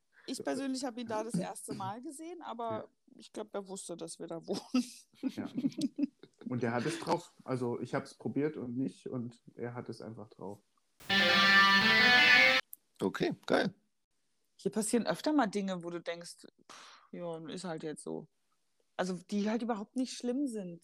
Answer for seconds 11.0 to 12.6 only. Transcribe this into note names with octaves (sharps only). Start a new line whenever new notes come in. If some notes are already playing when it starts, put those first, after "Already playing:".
G3
F3
G3
A3
B3
D4
B3
C4